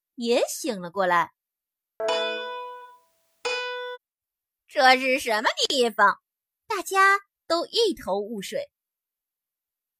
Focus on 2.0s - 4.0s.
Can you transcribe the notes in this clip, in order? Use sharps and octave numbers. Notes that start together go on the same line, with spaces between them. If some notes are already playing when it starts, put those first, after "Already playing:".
Already playing: A3 E4
B4
B4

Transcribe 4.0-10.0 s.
这是什么地方？大家都一头雾水。